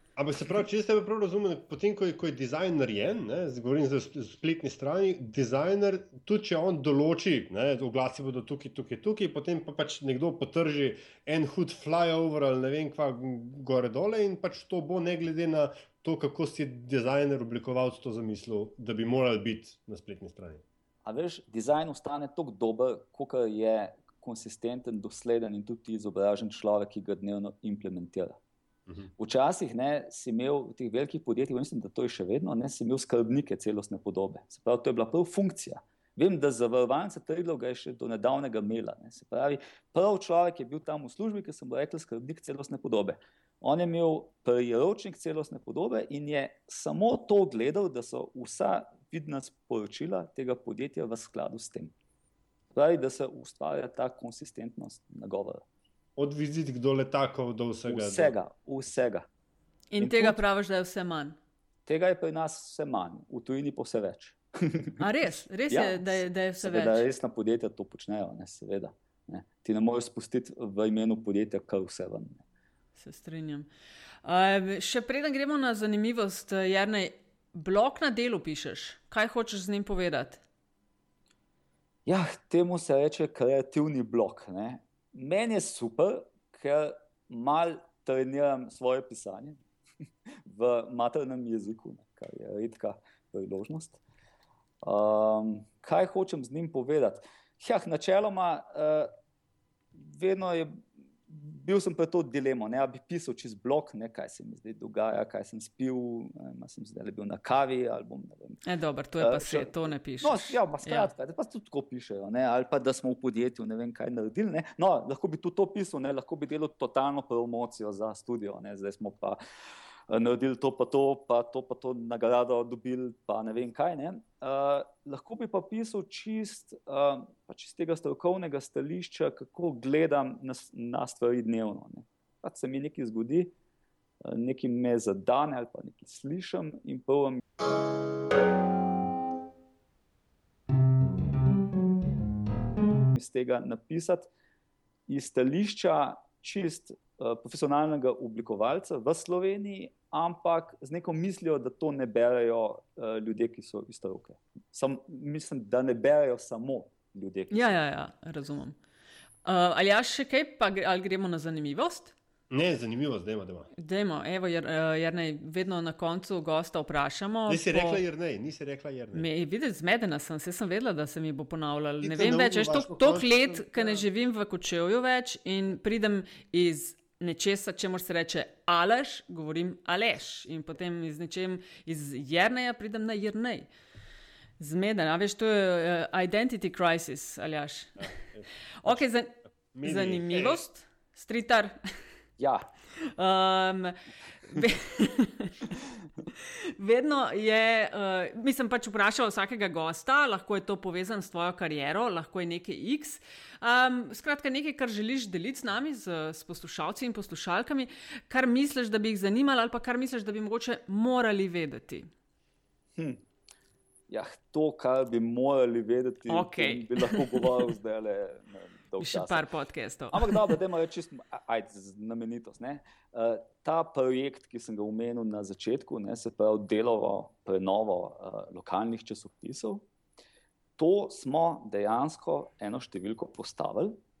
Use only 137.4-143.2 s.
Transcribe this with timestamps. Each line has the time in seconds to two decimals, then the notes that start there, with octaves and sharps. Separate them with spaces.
137.59 C#3 E3 G#3 C#4
138.31 F#2 C4 G#4 B4 C#5
140.69 C3
141.01 F#2
141.18 C#2
141.33 C3
141.46 G3
141.73 F#3
142.02 C#2
142.18 G#2
142.46 D#1
142.77 G#3
142.90 C3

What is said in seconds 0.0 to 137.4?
Ampak se pravi, če ste prav razumeli, potem, ko je, ko je dizajn narejen, govorim za spletni strani, dizajner, tudi če on določi, ne, oglasi bodo tukaj, tukaj, tukaj, potem pa pač nekdo potrži en hud flyover ali ne vem, kva gore dole in pač to bo ne glede na to, kako si dizajner oblikoval to zamisel, da bi moral biti na spletni strani. A veš, dizajn ostane tako dober, kot je konsistenten, dosleden in tudi izobražen človek, ki ga dnevno implementira. Mhm. Včasih ne, si imel v teh velikih podjetjih, mislim, da to je še vedno, ne, si imel skrbnike celostne podobe. Se pravi, to je bila prva funkcija. Vem, da za varovalnice Trilog je še do nedavnega imela. Se pravi, prvi človek je bil tam v službi, ki sem mu rekel, skrbnik celostne podobe. On je imel priročnik celostne podobe in je samo to gledal, da so vsa vidna sporočila tega podjetja v skladu s tem. Pravi, da se ustvarja ta konsistentnost nagovora. Od vizit do letakov, do vsega. Vsega, vsega. In, In tega tudi, praviš, da je vse manj. Tega je pri nas vse manj, v tujini pa vse več. A res, res ja, je, da je, da je vse seveda, več. Resna podjetja to počnejo, ne, seveda. Ne. Ti ne moreš spustiti v imenu podjetja, kar vse ven. Ne. Se strinjam. Uh, še preden gremo na zanimivost, Jarnej, blok na delu pišeš. Kaj hočeš z njim povedati? Ja, temu se reče kreativni blok. Ne meni je super, ker mal treniram svoje pisanje v maternem jeziku, ne, kar je redka priložnost. Um, kaj hočem z njim povedati? Ja, načeloma, uh, vedno je bil sem pred to dilemo, da bi pisal čez blok, ne, kaj se mi zdaj dogaja, kaj sem spil, ali sem zdaj bil na kavi. Bom, e, dobro, to je pa vse, uh, to ne pišeš. No, ja, pa skratka, ja. pa tudi tako pišejo, ne, ali pa da smo v podjetju, ne vem kaj naredili. Ne. No, lahko bi tudi to pisal, ne, lahko bi delal totalno promocijo za studio, ne, zdaj smo pa. Eh, naredili to, pa to, pa to, pa to nagrado dobili, pa ne vem kaj. Ne. Uh, lahko bi pa pisal čist, uh, pač iz tega strokovnega stališča, kako gledam na, na stvari dnevno. Ne. Pač se mi nekaj zgodi, uh, nekaj me zadane ali pa nekaj slišim in pravim